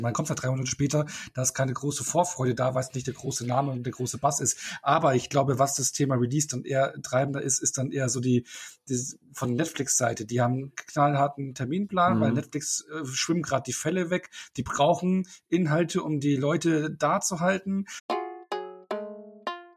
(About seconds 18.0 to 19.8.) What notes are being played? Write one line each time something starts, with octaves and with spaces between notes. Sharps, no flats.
F4 F#4 G#4
F#3 G#4
G#3 A3
F4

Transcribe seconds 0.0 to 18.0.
Man kommt halt drei Monate später, da ist keine große Vorfreude da, weil es nicht der große Name und der große Bass ist. Aber ich glaube, was das Thema Release dann eher treibender ist, ist dann eher so die, die von Netflix-Seite. Die haben einen knallharten Terminplan, mhm. weil Netflix äh, schwimmen gerade die Fälle weg. Die brauchen Inhalte, um die Leute da zu halten.